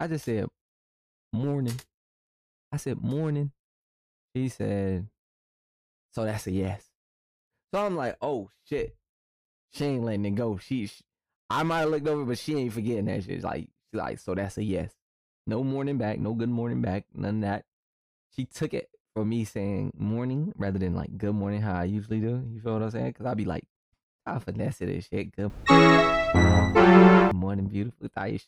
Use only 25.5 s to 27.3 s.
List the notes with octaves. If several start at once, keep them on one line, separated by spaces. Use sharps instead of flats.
E3 C#4 G#4 C#6 E6 A#6
E5
F2 G#2 B6
F#3 G3 F4 A4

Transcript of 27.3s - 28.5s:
morning, beautiful. Type